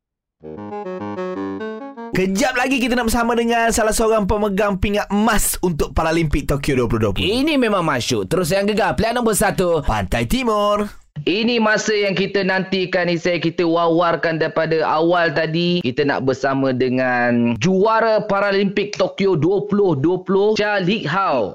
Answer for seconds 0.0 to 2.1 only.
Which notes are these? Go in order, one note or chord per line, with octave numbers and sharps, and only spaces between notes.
D#2
G#2
G#3
F#3
G#2
F#3
G2
A3
C#4
A#3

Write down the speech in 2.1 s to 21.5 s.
Kejap lagi kita nak bersama dengan salah seorang pemegang pingat emas untuk Paralimpik Tokyo 2020. Ini memang masyuk Terus yang gegar Pilihan nombor satu Pantai Timur. Ini masa yang kita nantikan ni saya kita wawarkan daripada awal tadi kita nak bersama dengan juara Paralimpik Tokyo 2020 Chia Lik Hao.